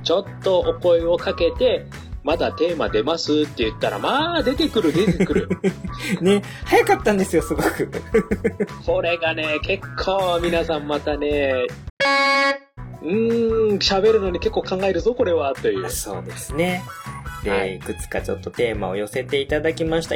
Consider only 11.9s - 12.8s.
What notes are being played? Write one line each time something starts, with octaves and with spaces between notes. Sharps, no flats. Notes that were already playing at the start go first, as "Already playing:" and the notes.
C#5 G#5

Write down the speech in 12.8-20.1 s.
うーん、喋るのに結構考えるぞ、これは、という。そうですね。で、はいい、くつかちょっとテーマを寄せていただきました。